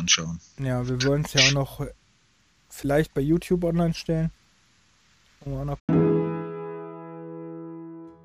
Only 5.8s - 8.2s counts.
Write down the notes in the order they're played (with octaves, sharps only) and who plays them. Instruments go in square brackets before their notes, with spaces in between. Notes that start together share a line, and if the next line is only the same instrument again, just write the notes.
[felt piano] E3 G#4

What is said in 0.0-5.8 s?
anschauen. Ja, wir wollen es ja auch noch vielleicht bei YouTube online stellen. Auch noch